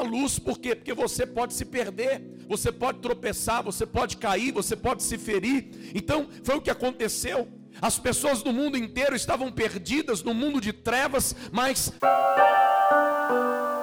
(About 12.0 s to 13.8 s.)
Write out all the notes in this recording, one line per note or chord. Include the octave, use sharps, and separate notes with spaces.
C#5 E5 F5 G5
D5 G5 A5 A#5
D4
B3 A5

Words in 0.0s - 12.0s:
luz. Por quê? Porque você pode se perder, você pode tropeçar, você pode cair, você pode se ferir. Então, foi o que aconteceu. As pessoas do mundo inteiro estavam perdidas no mundo de trevas, mas